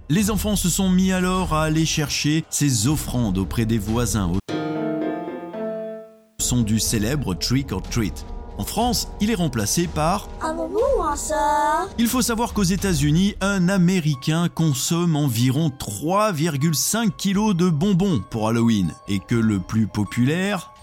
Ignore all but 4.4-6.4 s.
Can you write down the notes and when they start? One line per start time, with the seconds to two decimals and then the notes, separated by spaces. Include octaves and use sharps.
4.48 D#3 F3
4.75 A3
5.01 F3
5.28 F3
5.53 A3